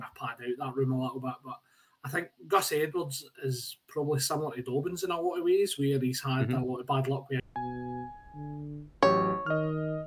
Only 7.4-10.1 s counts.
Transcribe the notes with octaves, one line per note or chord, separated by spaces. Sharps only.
B2 G#5
D3
A1 F#3 G4 C#5
D#3 D#5 F6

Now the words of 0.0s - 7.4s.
of pad out that room a little bit. But I think Gus Edwards is probably similar to Dobbins in a lot of ways, where he's had mm-hmm. a lot of bad luck with